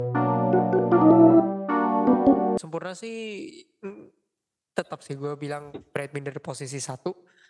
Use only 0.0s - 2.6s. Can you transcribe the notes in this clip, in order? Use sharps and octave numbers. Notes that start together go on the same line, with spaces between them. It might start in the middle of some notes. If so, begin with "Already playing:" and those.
Already playing: B2
F#3 A#3 D4
B2 F#4
F#4
F#3 A#3 D4 F4
D#4
E4
G3
A#3 D4 F#4
G3 B3
C#4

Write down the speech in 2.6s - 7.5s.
sempurna sih mm, tetap sih gue bilang Brad Binder posisi satu,